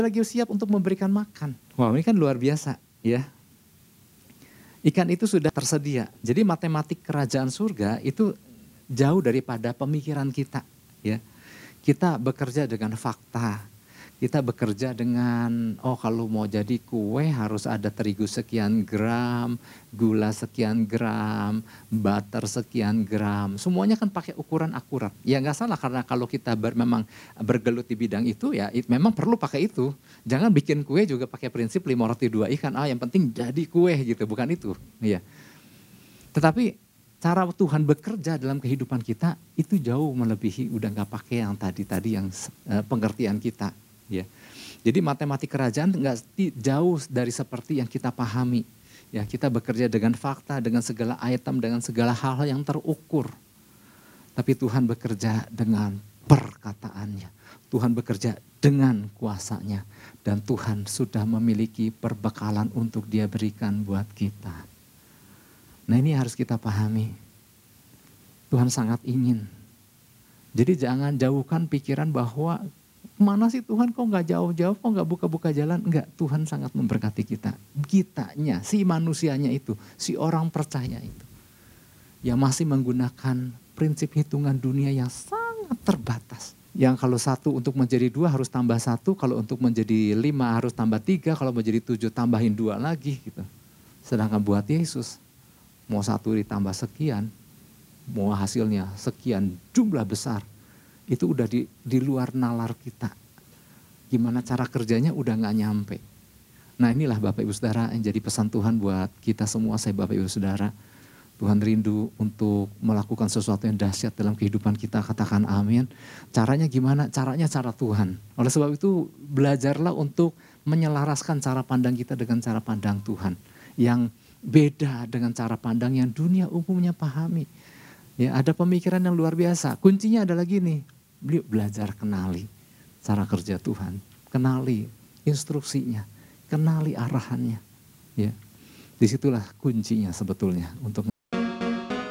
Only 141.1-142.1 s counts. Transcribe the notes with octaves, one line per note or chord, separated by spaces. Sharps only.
F#3 A#3
F#3 A#3
G#3 B3